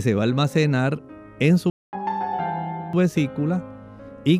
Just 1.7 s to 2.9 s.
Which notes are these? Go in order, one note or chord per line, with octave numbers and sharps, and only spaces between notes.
G3 G#5
A5
F#5 G#5
F#5
E3 F5 G5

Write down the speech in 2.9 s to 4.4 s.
vesícula y